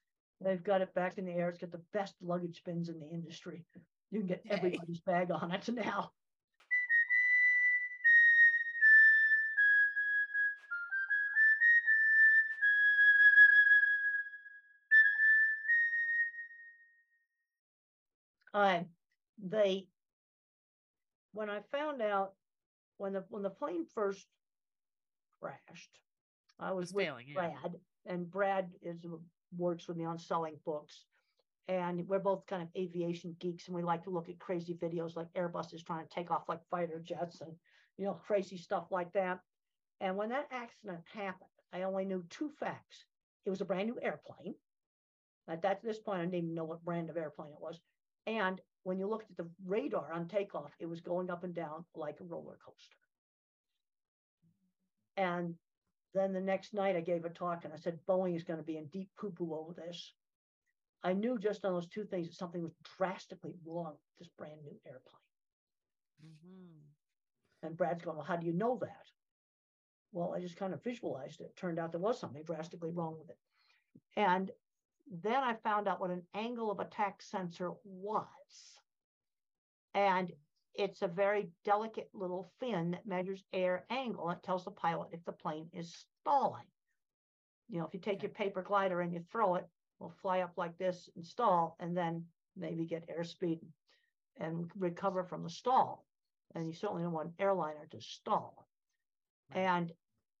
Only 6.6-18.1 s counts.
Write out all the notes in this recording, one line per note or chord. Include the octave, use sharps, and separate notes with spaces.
B6
A#6
B6
A#6
A6
G#6
G#6
G#6
F6
G6
G#6
A6
A#6
A6
G#6
A6
G#6
A6
A#6